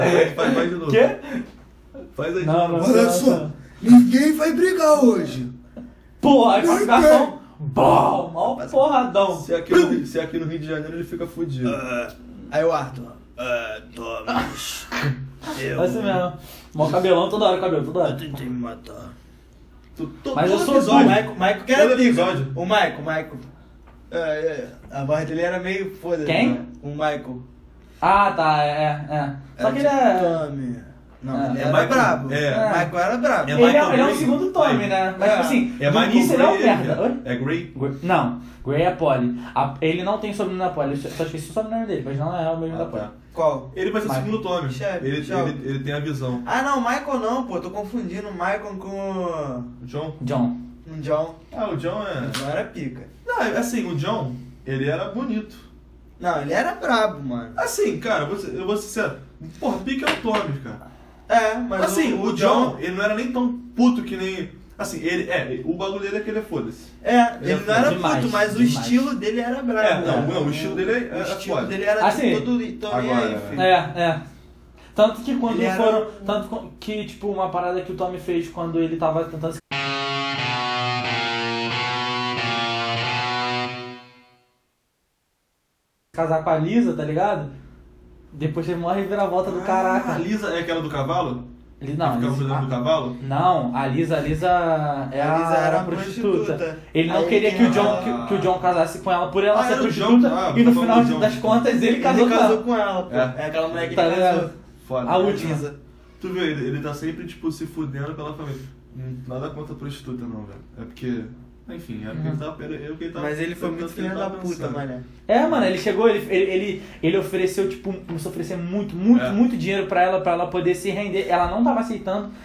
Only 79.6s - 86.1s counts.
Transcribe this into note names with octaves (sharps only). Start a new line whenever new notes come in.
C#3
B2
A#2
B2
A#2
A#2
B2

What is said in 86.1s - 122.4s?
casar com a Lisa, tá ligado? Depois teve uma reviravolta do Ah, a caraca. Lisa é aquela do cavalo? Ele, não, que ficava do cavalo? Não, a Lisa, a Lisa é A a, Lisa era a prostituta. prostituta. Ele não Aí queria que o, John, que, que o John casasse com ela por ela Ah, ser prostituta. Ah, e no final John. das contas ele casou Ele com casou ela. com ela, pô. É. É, aquela mulher que Tá ele casou. Foda. A última. Lisa. Tu vê, ele, ele tá sempre, tipo, se fudendo pela família. Hum, Nada contra a prostituta, não, velho. É porque. Enfim, é porque ele tava. Era eu que ele tava Mas ele foi muito que filho da tava puta, mané. É, mano, ele chegou, ele, ele, ele, ofereceu, tipo, começou a oferecer muito, muito, É. muito dinheiro pra ela, pra ela poder se render. Ela não tava aceitando,